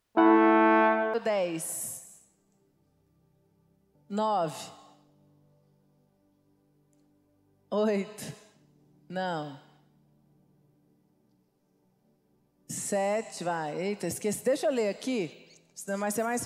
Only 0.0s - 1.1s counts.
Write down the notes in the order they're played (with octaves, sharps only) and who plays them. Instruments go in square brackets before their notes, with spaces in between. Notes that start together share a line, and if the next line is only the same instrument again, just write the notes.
[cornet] A3 [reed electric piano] E4 F#5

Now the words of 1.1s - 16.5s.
o 10. 9. 8. Não. 7, vai. Eita, esqueci. Deixa eu ler aqui, senão vai ser mais